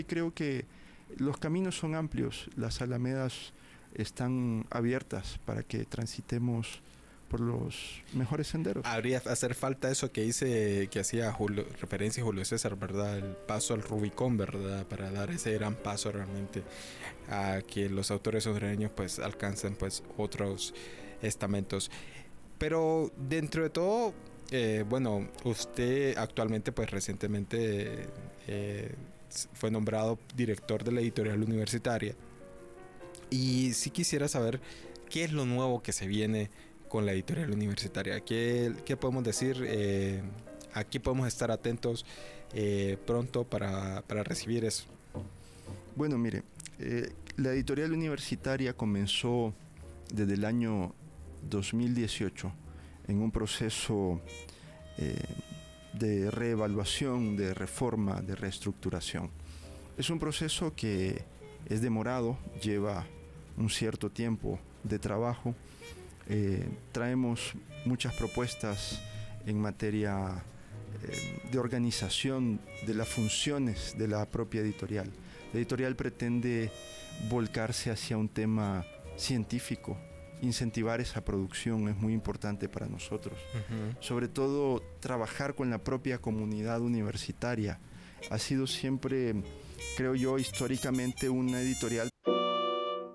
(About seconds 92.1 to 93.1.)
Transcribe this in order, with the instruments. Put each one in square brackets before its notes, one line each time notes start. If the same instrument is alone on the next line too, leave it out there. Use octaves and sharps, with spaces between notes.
[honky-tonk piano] F#3 B3 F4 [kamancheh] D5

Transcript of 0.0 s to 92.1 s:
creo que los caminos son amplios, las alamedas están abiertas para que transitemos por los mejores senderos. Habría hacer falta eso que dice, que hacía Julio, referencia Julio César, ¿verdad? El paso al Rubicón, ¿verdad? Para dar ese gran paso realmente a que los autores hondureños pues alcancen pues otros estamentos. Pero dentro de todo, eh, bueno, usted actualmente pues recientemente eh, fue nombrado director de la editorial universitaria. Y si quisiera saber qué es lo nuevo que se viene con la editorial universitaria. ¿Qué, qué podemos decir? Eh, aquí podemos estar atentos eh, pronto para, para, recibir eso. Bueno, mire, eh, la editorial universitaria comenzó desde el año 2018 en un proceso de reevaluación, de reforma, de reestructuración. Es un proceso que es demorado, lleva un cierto tiempo de trabajo eh, traemos muchas propuestas en materia eh, de organización de las funciones de la propia editorial. La editorial pretende volcarse hacia un tema científico, incentivar esa producción es muy importante para nosotros. Sobre todo trabajar con la propia comunidad universitaria. Ha sido siempre, creo yo, históricamente una editorial